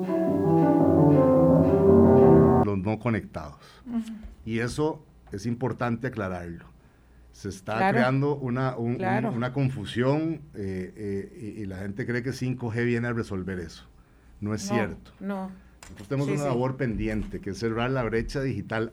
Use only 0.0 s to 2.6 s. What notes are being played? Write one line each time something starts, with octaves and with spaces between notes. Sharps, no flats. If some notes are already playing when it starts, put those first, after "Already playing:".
Already playing: F#3
E4
G2
E3
D4
F#2
D3
C4
E2
F#2
G3
F#1
C3
E2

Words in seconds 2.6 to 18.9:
los no conectados. Y eso es importante aclararlo. Se está creando una, una confusión eh, eh, y, la gente cree que 5G viene a resolver eso. No es cierto. No. Nosotros tenemos una labor pendiente, que es cerrar la brecha digital